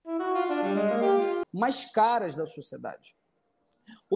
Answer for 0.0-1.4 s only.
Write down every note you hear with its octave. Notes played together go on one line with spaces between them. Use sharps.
E4
F#4
F4
D4
G3
G#3
A#3
G4
F4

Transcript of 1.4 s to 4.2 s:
mais caras da sociedade. O